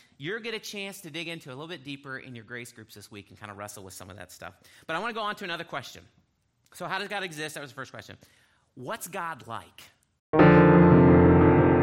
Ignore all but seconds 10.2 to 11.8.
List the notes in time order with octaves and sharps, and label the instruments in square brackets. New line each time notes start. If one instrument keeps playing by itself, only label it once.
[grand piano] D#3
[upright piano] F1 [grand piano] D3 F3
[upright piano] D#3
F2
C3
F1
D#3
F2
C3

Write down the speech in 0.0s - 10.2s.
You're get a chance to dig into a little bit deeper in your grace groups this week and kind of wrestle with some of that stuff. But I want to go on to another question. So how does God exist? That was the first question. What's God like?